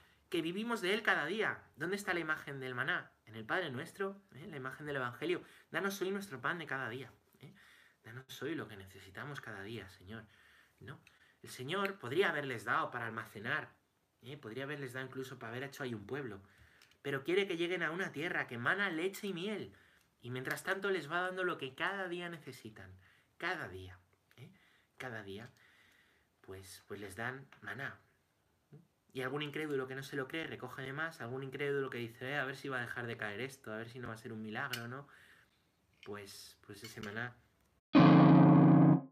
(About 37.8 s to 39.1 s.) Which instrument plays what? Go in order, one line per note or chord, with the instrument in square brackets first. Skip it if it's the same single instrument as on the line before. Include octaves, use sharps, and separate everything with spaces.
[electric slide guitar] D3 F3 C4 C#4 D#4